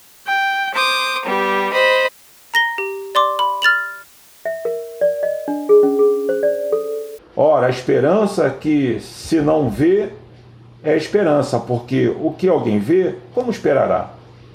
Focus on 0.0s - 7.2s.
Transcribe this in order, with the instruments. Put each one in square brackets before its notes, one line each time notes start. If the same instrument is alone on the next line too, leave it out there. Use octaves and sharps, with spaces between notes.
[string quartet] G5
C5 D6 D#6
G3 B3 G4
C5 D#5 B5
[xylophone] A#5 A#6 G7
G4
D5 C6 D6
B5
F6 A6 F7 F#7
[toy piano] E5
A#4
D5
D#5
D4
G#4
C#4
G#4
C5
D5
A4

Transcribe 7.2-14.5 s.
Ora, a esperança que se não vê é esperança, porque o que alguém vê, como esperará?